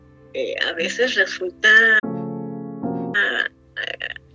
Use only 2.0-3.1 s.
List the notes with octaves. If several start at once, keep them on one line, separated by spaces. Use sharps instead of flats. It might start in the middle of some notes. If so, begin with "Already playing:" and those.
C#3 F3 A3 C#4
C3 F3 A#3 C#4 F#4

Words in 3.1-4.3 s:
eh,